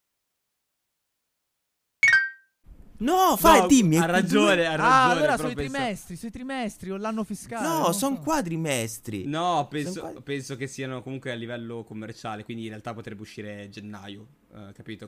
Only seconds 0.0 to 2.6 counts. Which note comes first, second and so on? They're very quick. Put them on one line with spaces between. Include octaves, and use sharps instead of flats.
C#7 A#6 G6